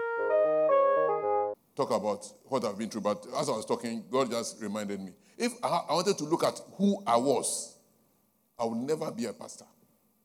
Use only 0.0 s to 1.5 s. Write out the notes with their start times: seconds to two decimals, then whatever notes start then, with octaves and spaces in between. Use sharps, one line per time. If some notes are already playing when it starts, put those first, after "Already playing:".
Already playing: A#4
0.17 G#2
0.30 D#5
0.43 D#3
0.68 G#2 C#5
0.95 D#3
1.08 G#4
1.22 G#2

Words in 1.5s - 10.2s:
talk about what I've been through, but as I was talking, God just reminded me. If I, I wanted to look at who I was, I would never be a pastor.